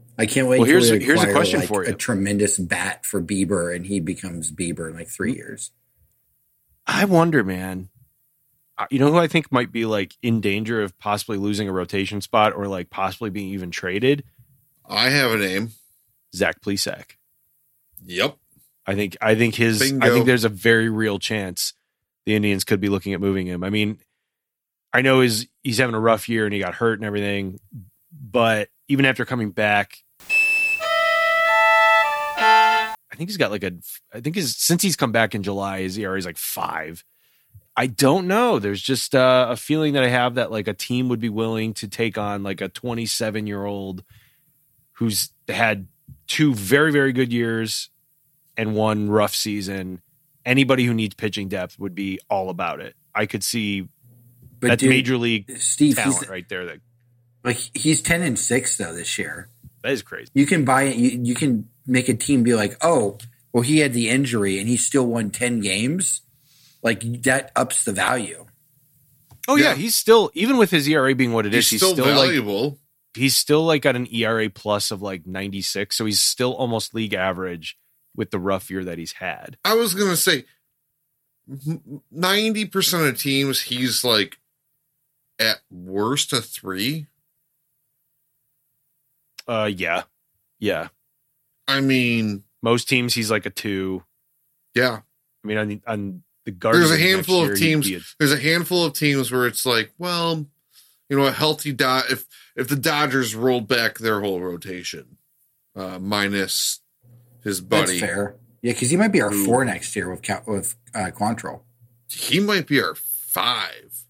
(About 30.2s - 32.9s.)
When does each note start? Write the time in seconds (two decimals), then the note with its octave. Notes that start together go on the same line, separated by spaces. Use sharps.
30.30 E7
30.82 D#5 E5
31.45 A5
32.04 D5
32.37 A3 A4 F5